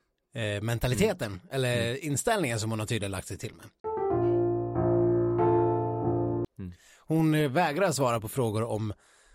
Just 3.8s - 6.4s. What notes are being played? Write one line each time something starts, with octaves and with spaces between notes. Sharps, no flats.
A4
G4
A#1 A#2 F3 F4
A#1 A#2 F3
A#1 A#2 F3 F4 A4
A#1 A#2 F3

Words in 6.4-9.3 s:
Mm. Hon vägrar svara på frågor om,